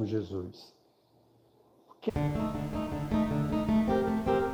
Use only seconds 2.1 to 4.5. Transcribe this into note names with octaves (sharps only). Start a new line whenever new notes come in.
D3
A3 D#4
D3
A3 D#4
D3
A3 D#4
D3
A3 D#4
A3
C4 G4 A#4
A3
C4 G4 A#4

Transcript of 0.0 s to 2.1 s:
Jesus, o que